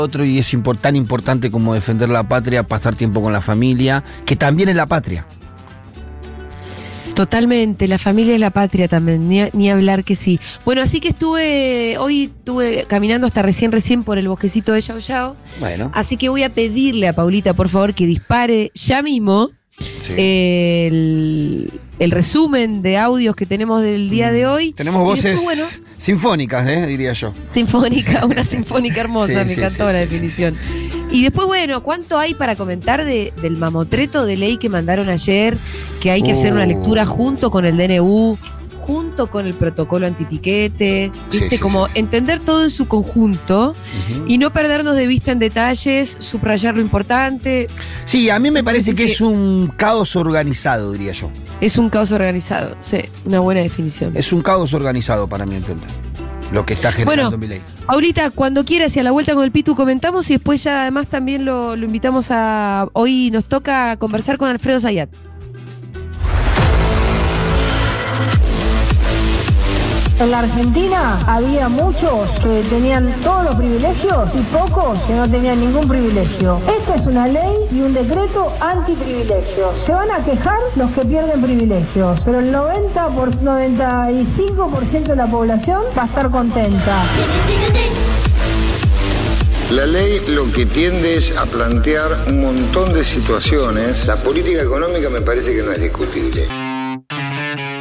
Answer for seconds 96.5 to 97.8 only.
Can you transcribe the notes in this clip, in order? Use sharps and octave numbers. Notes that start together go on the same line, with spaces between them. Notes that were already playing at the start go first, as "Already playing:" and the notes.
Already playing: C3
D3
C#3
C#3
D3
C#3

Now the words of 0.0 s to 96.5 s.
otro y es tan importante como defender la patria, pasar tiempo con la familia, que también es la patria. Totalmente, la familia es la patria también, ni, ni hablar que sí. Bueno, así que estuve, hoy estuve caminando hasta recién, recién por el bosquecito de Yao Yao. Bueno, Así que voy a pedirle a Paulita, por favor, que dispare ya mismo sí. el, el resumen de audios que tenemos del día de hoy. Mm. tenemos Y voces después, bueno, sinfónicas, eh, diría yo. Sinfónica, una sinfónica hermosa, Sí, me sí, encantó sí, la definición. Y después, bueno, ¿cuánto hay para comentar de- del mamotreto de ley que mandaron ayer? Que hay que hacer una Oh. lectura junto con el DNU, junto con el protocolo antipiquete, ¿viste? sí, como sí. entender todo en su conjunto y no perdernos de vista en detalles, subrayar lo importante. Sí, a mí me parece que que- es un caos organizado, diría yo. Es un caos organizado, sí, una buena definición. Es un caos organizado para mi entender. Lo que está generando Bueno. mi ley. Ahorita, cuando quiera, hacia la vuelta con el Pitu comentamos y después ya además también lo, lo invitamos a... Hoy nos toca conversar con Alfredo Zayat. En la Argentina había muchos que tenían todos los privilegios y pocos que no tenían ningún privilegio. Esta es una ley y un decreto antiprivilegios. Se van a quejar los que pierden privilegios, pero el 90 por 95% de la población va a estar contenta. La ley lo que tiende es a plantear un montón de situaciones. La política económica me parece que no es discutible.